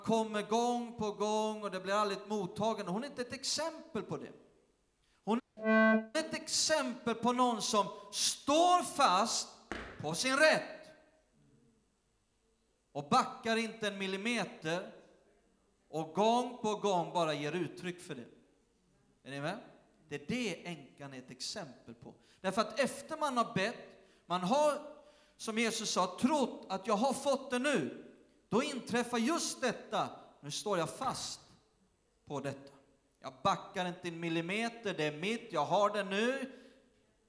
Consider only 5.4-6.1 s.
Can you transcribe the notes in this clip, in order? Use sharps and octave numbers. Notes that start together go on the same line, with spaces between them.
A3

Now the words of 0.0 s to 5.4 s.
kommer gång på gång och det blir aldrig ett mottagande. Hon är inte ett exempel på det. Hon